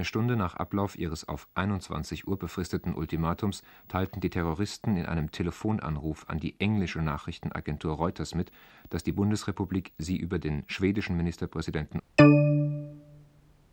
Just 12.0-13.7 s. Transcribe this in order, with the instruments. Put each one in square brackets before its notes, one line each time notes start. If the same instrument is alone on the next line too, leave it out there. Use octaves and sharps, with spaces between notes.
[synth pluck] D3 D4 D5 D#7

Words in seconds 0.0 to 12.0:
Stunde nach Ablauf ihres auf 21 Uhr befristeten Ultimatums teilten die Terroristen in einem Telefonanruf an die englische Nachrichtenagentur Reuters mit, dass die Bundesrepublik sie über den schwedischen Ministerpräsidenten